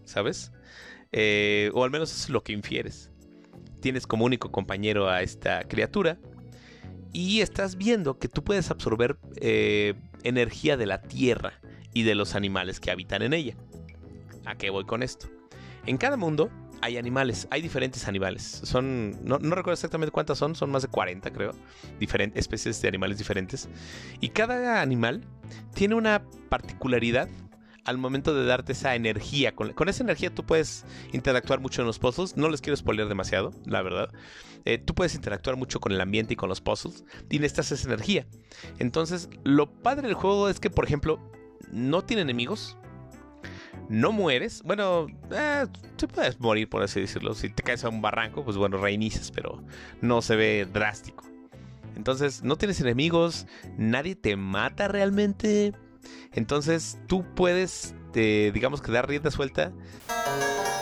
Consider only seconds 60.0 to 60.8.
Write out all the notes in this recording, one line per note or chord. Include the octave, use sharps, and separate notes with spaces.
A#3 E5
C#3 D5
A#3 C#5
G3
A#4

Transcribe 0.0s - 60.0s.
¿sabes? Eh, o al menos es lo que infieres tienes como único compañero a esta criatura y estás viendo que tú puedes absorber eh, energía de la tierra y de los animales que habitan en ella. ¿A qué voy con esto? En cada mundo hay animales, hay diferentes animales. Son, no, recuerdo exactamente cuántas son, son más de 40 creo, especies de animales diferentes. Y cada animal tiene una particularidad al momento de darte esa energía. Con, esa energía tú puedes interactuar mucho en los puzzles. No les quiero spoiler demasiado, la verdad. Eh, tú puedes interactuar mucho con el ambiente y con los puzzles. Y necesitas esa energía. Entonces, lo padre del juego es que, por ejemplo, no tiene enemigos. No mueres. Bueno, eh, te puedes morir, por así decirlo. Si te caes a un barranco, pues bueno, reinicias, pero no se ve drástico. Entonces, no tienes enemigos, nadie te mata realmente. Entonces tú puedes, digamos que dar rienda suelta